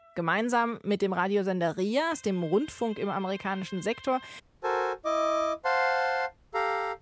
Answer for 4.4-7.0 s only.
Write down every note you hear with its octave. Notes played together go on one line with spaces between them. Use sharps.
F#4 A4 A#4 C5 G#5 A5
E4 D#5 D6
C5 F5 F#5 A5 C6
G4 A4 F5 A#5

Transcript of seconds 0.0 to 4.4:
Gemeinsam mit dem Radiosender RIAS, dem Rundfunk im amerikanischen Sektor,